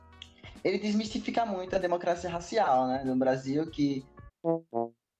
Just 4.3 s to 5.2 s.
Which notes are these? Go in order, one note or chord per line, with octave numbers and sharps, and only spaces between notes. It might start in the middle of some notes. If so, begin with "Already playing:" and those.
E3
A#2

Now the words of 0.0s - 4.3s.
ele desmistifica muito a democracia racial, né, no Brasil que